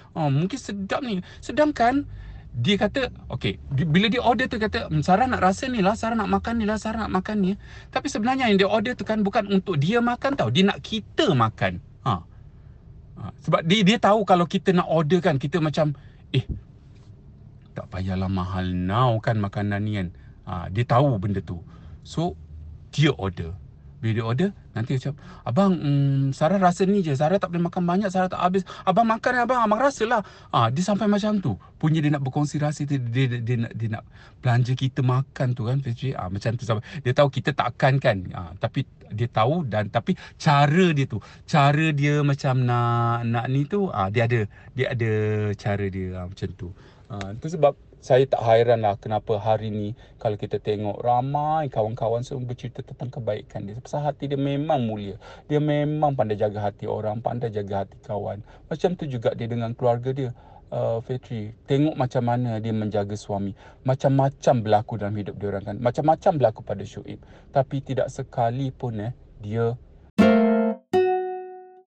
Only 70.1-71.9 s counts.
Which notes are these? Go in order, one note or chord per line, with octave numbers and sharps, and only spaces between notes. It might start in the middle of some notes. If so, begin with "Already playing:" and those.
A3 A#3 A#4 C5
F#4